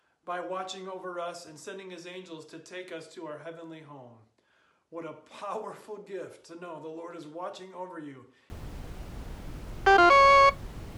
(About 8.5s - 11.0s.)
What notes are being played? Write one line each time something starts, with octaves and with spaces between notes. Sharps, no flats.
G4
F4
C#5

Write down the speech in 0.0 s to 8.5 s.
by watching over us and sending his angels to take us to our heavenly home. What a powerful gift to know the Lord is watching over you